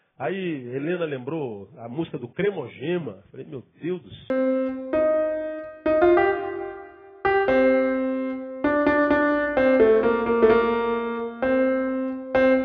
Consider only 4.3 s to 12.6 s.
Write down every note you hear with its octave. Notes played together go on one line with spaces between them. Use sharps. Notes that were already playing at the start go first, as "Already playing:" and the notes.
Already playing: C4
D#4
D#4
F4
G4
G4
C4
D4
D4
D4
C4
A3
A#3
A#3
A3
A#3
C4
C4